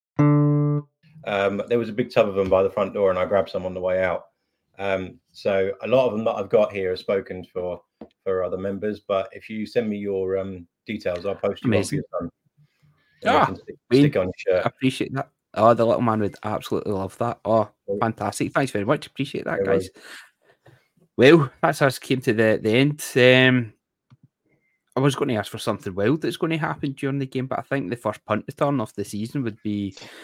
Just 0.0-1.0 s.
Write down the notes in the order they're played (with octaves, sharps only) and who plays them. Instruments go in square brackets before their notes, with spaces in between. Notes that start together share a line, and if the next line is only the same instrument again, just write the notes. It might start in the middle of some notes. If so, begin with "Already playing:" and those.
[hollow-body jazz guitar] D3